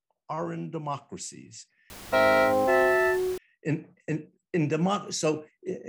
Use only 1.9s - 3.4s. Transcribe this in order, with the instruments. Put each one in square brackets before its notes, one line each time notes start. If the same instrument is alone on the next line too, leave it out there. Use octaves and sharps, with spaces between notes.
[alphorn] G#2 [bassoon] C4 [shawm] A#4 [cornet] E5
[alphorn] F#4 [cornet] E5 [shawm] A5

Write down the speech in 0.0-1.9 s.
are in democracies.